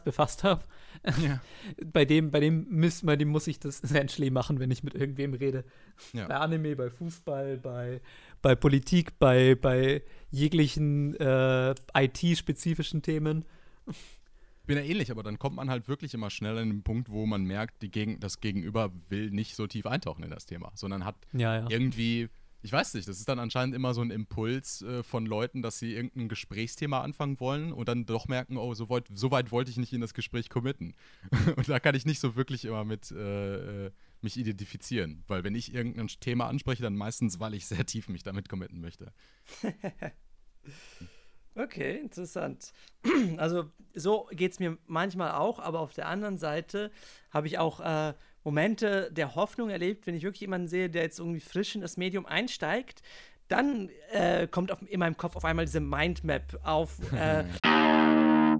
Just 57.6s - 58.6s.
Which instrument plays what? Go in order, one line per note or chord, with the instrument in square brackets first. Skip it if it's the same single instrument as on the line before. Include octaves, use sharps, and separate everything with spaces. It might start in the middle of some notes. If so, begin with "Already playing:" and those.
[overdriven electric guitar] D#2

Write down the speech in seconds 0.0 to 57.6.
befasst habe. Ja. bei, dem, bei, dem muss, bei dem muss ich das essentially machen, wenn ich mit irgendwem rede. Ja. Bei Anime, bei Fußball, bei, bei Politik, bei, bei jeglichen äh, IT-spezifischen Themen. Ich bin ja ähnlich, aber dann kommt man halt wirklich immer schnell an den Punkt, wo man merkt, die Gegen das Gegenüber will nicht so tief eintauchen in das Thema, sondern hat ja, irgendwie ich weiß nicht, das ist dann anscheinend immer so ein Impuls äh, von Leuten, dass sie irgendein Gesprächsthema anfangen wollen und dann doch merken, oh, so weit, so weit wollte ich nicht in das Gespräch committen. und da kann ich nicht so wirklich immer mit äh, äh, mich identifizieren, weil wenn ich irgendein Thema anspreche, dann meistens, weil ich sehr tief mich damit committen möchte. okay, interessant. Also so geht es mir manchmal auch, aber auf der anderen Seite habe ich auch äh, Momente der Hoffnung erlebt, wenn ich wirklich jemanden sehe, der jetzt irgendwie frisch in das Medium einsteigt, dann äh, kommt auf, in meinem Kopf auf einmal diese Mindmap auf, äh,